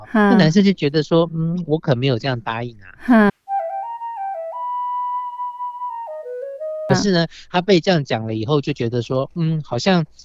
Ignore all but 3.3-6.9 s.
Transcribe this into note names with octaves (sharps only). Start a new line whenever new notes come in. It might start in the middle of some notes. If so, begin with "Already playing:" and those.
G5
E5
G5
A#5
A#5
G5
E5
B5
A#5
D#5
B4
C#5
D#5